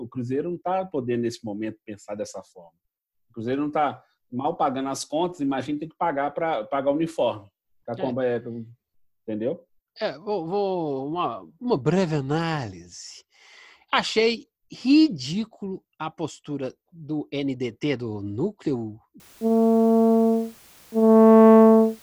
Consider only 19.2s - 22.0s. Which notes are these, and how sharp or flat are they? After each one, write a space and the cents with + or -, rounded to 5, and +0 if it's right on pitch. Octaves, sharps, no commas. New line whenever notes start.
A3 +45
A3 +15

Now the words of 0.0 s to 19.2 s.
O Cruzeiro não está podendo, nesse momento, pensar dessa forma. O Cruzeiro não está mal pagando as contas, imagina ter que pagar para pagar o uniforme. Tá com- é, Entendeu? É, vou, vou- uma, uma breve análise. Achei ridículo a postura do NDT, do núcleo